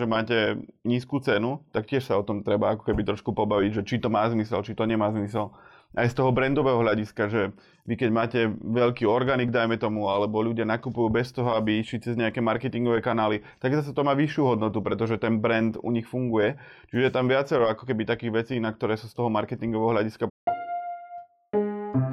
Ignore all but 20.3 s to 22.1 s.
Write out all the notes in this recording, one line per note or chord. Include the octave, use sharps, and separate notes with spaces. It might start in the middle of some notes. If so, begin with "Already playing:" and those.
F5
G#3
C3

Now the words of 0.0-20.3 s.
že máte nízku cenu, tak tiež sa o tom treba ako keby trošku pobaviť, že či to má zmysel, či to nemá zmysel. Aj z toho brandového hľadiska, že vy keď máte veľký organik, dajme tomu, alebo ľudia nakupujú bez toho, aby išli cez nejaké marketingové kanály, tak zase to má vyššiu hodnotu, pretože ten brand u nich funguje. Čiže je tam viacero ako keby takých vecí, na ktoré sa z toho marketingového hľadiska